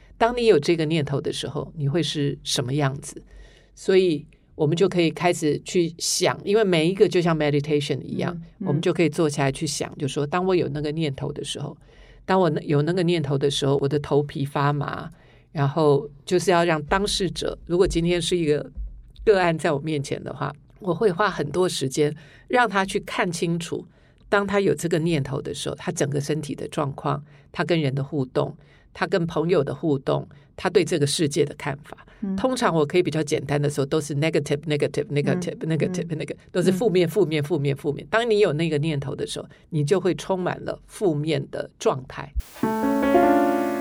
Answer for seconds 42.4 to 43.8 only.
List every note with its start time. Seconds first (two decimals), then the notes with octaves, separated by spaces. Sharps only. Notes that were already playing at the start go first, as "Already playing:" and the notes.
42.63 A3
42.83 C#4
43.03 C#4
43.14 F4
43.23 D4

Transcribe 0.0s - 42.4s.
当你有这个念头的时候，你会是什么样子？所以我们就可以开始去想，因为每一个就像 meditation 一样，我们就可以坐下来去想，就说当我有那个念头的时候，当我有那个念头的时候，我的头皮发麻，然后就是要让当事者，如果今天是一个个案在我面前的话，我会花很多时间让他去看清楚，当他有这个念头的时候，他整个身体的状况，他跟人的互动。他跟朋友的互动，他对这个世界的看法，通常我可以比较简单的时候，都是 negative negative negative negative 那个都是负面负面负面负面。当你有那个念头的时候，你就会充满了负面的状态。